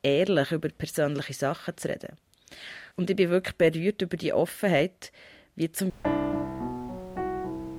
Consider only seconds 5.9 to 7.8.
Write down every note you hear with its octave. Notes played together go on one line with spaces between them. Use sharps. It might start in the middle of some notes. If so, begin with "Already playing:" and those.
C2 D4
C2
B2
F#3
C2 F#4
C2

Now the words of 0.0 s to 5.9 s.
ehrlich über persönliche Sachen zu reden. Und ich bin wirklich berührt über die Offenheit, wie zum